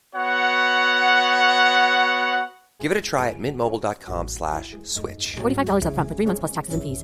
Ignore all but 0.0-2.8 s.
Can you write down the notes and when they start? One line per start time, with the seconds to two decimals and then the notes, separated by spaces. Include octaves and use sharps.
0.14 B3 F#4 C#5 F#5